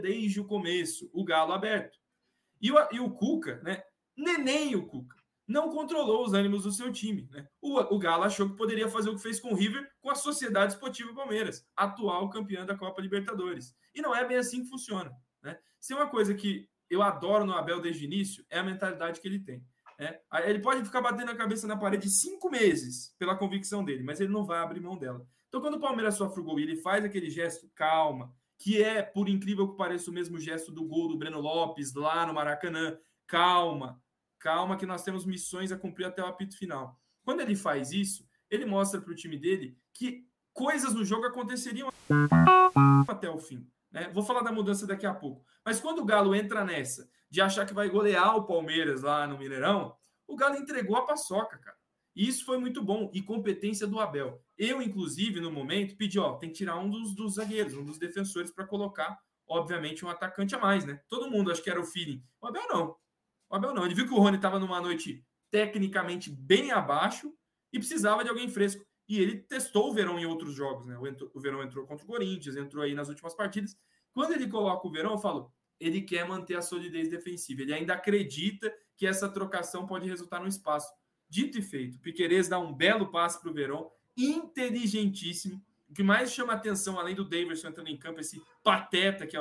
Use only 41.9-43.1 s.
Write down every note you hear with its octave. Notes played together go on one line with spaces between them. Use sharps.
D3
E2
F#4
C#3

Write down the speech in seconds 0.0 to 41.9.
desde o começo, o galo aberto. E o, e o Cuca, né? Neném o Cuca. Não controlou os ânimos do seu time. Né? O, o Galo achou que poderia fazer o que fez com o River com a Sociedade Esportiva Palmeiras, atual campeã da Copa Libertadores. E não é bem assim que funciona. Né? Se é uma coisa que eu adoro no Abel desde o início, é a mentalidade que ele tem. Né? Ele pode ficar batendo a cabeça na parede cinco meses pela convicção dele, mas ele não vai abrir mão dela. Então, quando o Palmeiras sofre o gol e ele faz aquele gesto, calma, que é, por incrível que pareça, o mesmo gesto do gol do Breno Lopes lá no Maracanã. Calma, calma, que nós temos missões a cumprir até o apito final. Quando ele faz isso, ele mostra para o time dele que coisas no jogo aconteceriam